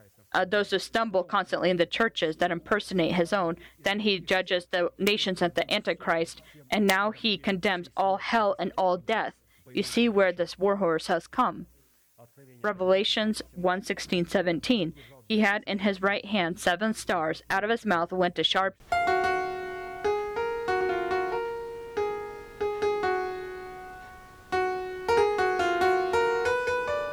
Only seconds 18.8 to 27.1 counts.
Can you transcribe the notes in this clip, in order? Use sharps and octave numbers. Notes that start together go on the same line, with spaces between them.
F5
F#4
F#4
G#4
A#4
F#4
F#4
F4
F#4
A#4
G#4
G#4
G#4
F#4
F#4
A#4
G#4
F#4
F4
F#4
A#4
B4
B4
D5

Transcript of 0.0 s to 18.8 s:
uh, those who stumble constantly in the churches that impersonate his own. Then he judges the nations and the Antichrist, and now he condemns all hell and all death you see where this warhorse has come. Revelations 1:16, 17. He had in his right hand seven stars, out of his mouth went a sharp